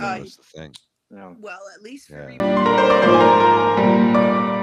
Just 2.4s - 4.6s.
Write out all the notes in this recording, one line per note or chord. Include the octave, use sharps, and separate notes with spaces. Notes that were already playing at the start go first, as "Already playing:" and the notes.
Already playing: A#2 G3 D4 D5
C6
A#4 A#5
C5 C6
D5 D6
G#2 F3 C5 C6
G#5
A#4 A#5
A#4 A#5
A#2 G3
D5 D6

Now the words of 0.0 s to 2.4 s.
Uh, though, that's the thing. Well, at least for Yeah.